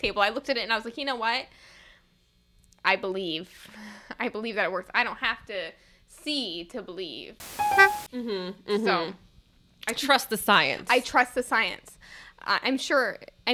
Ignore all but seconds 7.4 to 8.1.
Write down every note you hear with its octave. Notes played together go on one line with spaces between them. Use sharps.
G#5
G5
G4 G#5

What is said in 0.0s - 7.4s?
table. I looked at it and I was like, you know what? I believe, I believe that it works. I don't have to see to believe.